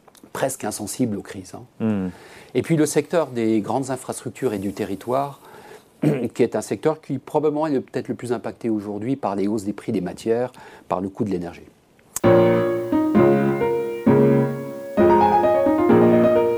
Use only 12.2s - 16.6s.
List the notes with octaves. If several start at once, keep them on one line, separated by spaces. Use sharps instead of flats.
A#1 A#2 A#3 C#5
D#4
C#2 C#3 G#3 F4
A#4
C#2 C#3 A#3 C#5
F2 F3 G#3 D#5
A#5
G#5
G#5
D#5
C#5
D#4
F4
A#1 A#2 A#3 G#4
D#5
D#5
D#5
A#4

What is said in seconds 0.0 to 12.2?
presque insensible aux crises. Hein. Hmm. Et puis le secteur des grandes infrastructures et du territoire, qui est un secteur qui probablement est peut-être le plus impacté aujourd'hui par les hausses des prix des matières, par le coût de l'énergie.